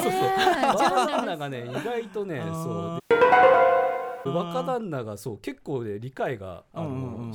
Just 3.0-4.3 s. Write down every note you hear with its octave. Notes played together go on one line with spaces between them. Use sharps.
A#4
B4
F#5
C5
F5